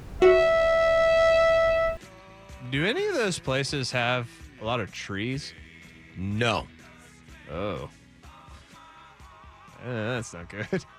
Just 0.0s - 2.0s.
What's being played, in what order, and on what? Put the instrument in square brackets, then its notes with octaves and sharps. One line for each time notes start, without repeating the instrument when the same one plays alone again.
[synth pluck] F#4 [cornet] E5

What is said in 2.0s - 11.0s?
Do any of those places have a lot of trees? No, Oh. Eh, that's not good.